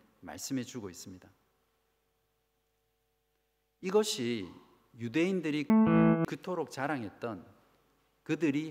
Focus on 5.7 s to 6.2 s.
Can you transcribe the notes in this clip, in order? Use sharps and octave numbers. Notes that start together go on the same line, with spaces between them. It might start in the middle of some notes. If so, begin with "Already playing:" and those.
Already playing: A3
E3